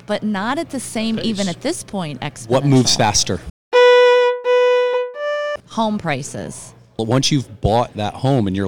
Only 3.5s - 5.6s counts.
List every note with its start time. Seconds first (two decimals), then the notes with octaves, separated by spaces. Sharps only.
3.73 B4
4.45 B4
5.16 D5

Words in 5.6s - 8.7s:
Home prices. Once you've bought that home and you're